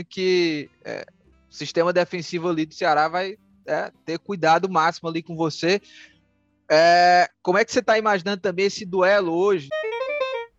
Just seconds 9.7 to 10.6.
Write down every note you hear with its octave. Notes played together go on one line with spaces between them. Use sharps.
D#5
A4
A#4
C5
D5
C5
A#4